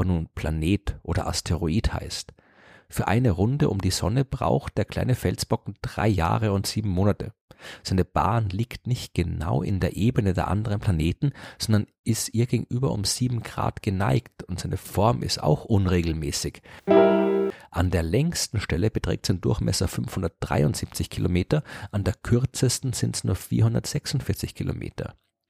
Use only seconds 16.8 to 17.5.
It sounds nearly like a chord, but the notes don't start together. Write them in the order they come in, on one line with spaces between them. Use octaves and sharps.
G3 E4 G4 A#4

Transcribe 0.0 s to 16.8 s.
nun Planet oder Asteroid heißt. Für eine Runde um die Sonne braucht der kleine Felsbocken drei Jahre und sieben Monate. Seine Bahn liegt nicht genau in der Ebene der anderen Planeten, sondern ist ihr gegenüber um sieben Grad geneigt und seine Form ist auch unregelmäßig.